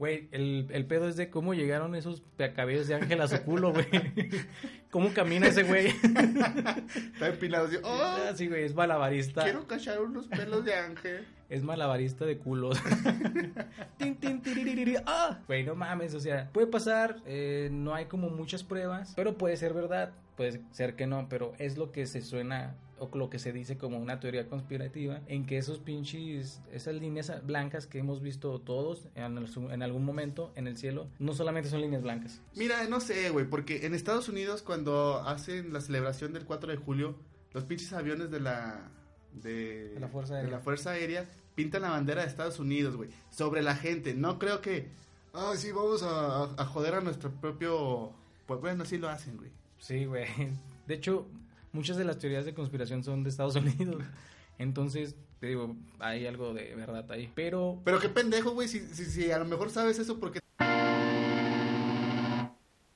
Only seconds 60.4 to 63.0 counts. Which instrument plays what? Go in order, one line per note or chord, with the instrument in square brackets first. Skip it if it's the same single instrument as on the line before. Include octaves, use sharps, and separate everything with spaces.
[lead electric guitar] B2 A#3 [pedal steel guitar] D4 F4 F5